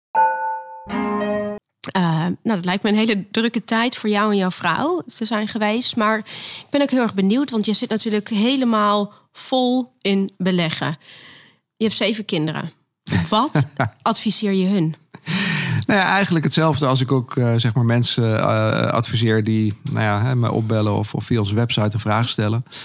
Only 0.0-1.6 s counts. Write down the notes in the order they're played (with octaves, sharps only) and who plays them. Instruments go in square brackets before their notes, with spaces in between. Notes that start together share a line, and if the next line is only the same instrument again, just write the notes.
[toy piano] C5 A5
[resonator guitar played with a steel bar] F3 A#3 C4 [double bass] G#3
[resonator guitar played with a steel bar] D#5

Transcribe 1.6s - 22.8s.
Ehm, nou, dat lijkt me een hele drukke tijd voor jou en jouw vrouw te zijn geweest. Maar ik ben ook heel erg benieuwd, want je zit natuurlijk helemaal vol in beleggen. Je hebt zeven kinderen. Wat adviseer je hun? Nou ja, eigenlijk hetzelfde als ik ook eh, zeg maar mensen eh, adviseer die nou ja, hè, me opbellen of, of via onze website een vraag stellen.